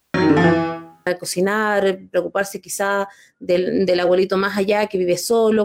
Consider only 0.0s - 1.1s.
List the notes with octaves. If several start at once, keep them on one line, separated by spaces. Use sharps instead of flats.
F#3
D#3
D3
F3
E3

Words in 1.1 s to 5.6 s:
de cocinar, preocuparse quizá del, abuelito más allá que vive solo,